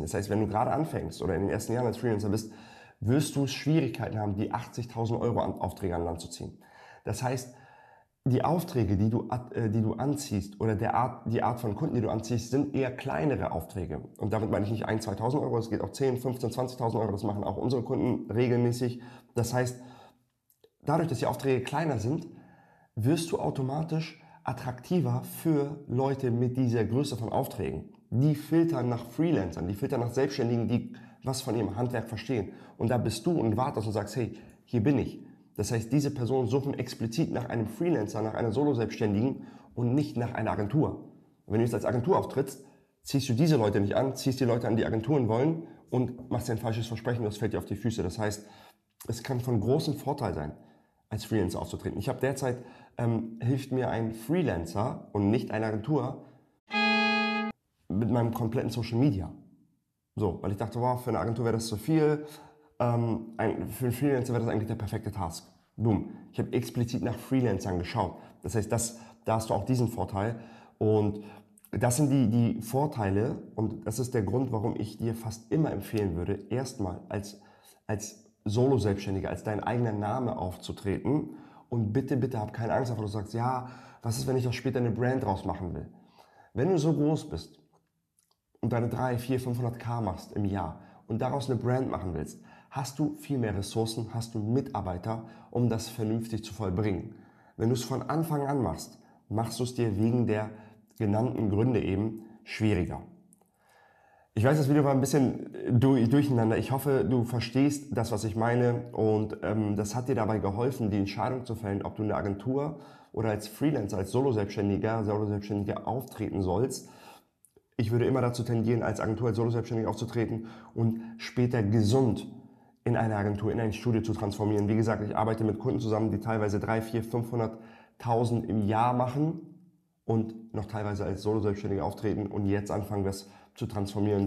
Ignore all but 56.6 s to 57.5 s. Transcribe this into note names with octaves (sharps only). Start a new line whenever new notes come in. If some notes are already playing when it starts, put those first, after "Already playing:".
A3 G#4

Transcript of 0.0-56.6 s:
Das heißt, wenn du gerade anfängst oder in den ersten Jahren als Freelancer bist, wirst du Schwierigkeiten haben, die 80.000 Euro Aufträge an Land zu ziehen. Das heißt, die Aufträge, die du, äh, die du anziehst oder der Art, die Art von Kunden, die du anziehst, sind eher kleinere Aufträge. Und damit meine ich nicht 1.000, 2.000 Euro, es geht auch 10, 15, 20.000 Euro, das machen auch unsere Kunden regelmäßig. Das heißt, dadurch, dass die Aufträge kleiner sind, wirst du automatisch attraktiver für Leute mit dieser Größe von Aufträgen. Die filtern nach Freelancern, die filtern nach Selbstständigen, die was von ihrem Handwerk verstehen. Und da bist du und wartest und sagst, hey, hier bin ich das heißt, diese Personen suchen explizit nach einem Freelancer, nach einer Solo-Selbstständigen und nicht nach einer Agentur. wenn du jetzt als Agentur auftrittst, ziehst du diese Leute nicht an, ziehst die Leute an, die Agenturen wollen und machst dir ein falsches Versprechen, das fällt dir auf die Füße. Das heißt, es kann von großem Vorteil sein, als Freelancer aufzutreten. Ich habe derzeit, ähm, hilft mir ein Freelancer und nicht eine Agentur